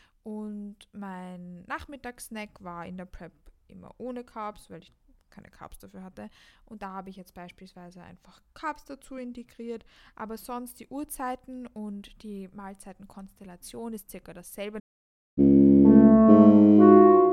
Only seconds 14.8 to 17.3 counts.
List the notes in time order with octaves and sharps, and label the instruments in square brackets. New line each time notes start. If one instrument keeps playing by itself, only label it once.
[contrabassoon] C#2
[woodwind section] A3
[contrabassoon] G#2
[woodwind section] F4 F#4